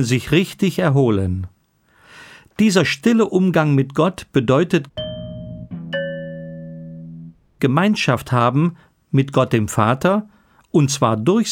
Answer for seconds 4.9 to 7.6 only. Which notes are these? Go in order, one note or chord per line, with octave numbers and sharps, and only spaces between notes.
E1 A#1 G2 D#5 G7
E3 G3 B3
C#5 A6 F#7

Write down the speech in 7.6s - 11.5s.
Gemeinschaft haben mit Gott dem Vater, und zwar durch